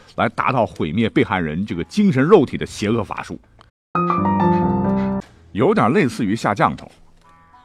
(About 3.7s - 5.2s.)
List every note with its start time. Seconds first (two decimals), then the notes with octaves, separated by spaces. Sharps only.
3.95 F3 D#6
4.10 D6
4.18 G2
4.25 A#5
4.40 F3 A5
4.62 C2
4.84 G3